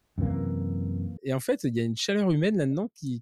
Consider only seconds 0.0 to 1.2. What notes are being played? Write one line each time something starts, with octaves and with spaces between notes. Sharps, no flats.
F#2 C3 E3 A#3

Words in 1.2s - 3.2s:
et en fait, il y a une chaleur humaine là-dedans qui,